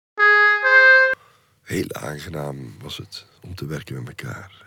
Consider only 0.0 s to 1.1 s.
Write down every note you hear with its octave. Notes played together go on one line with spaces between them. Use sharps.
G#4
C5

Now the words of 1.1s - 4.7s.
heel aangenaam was het om te werken met elkaar.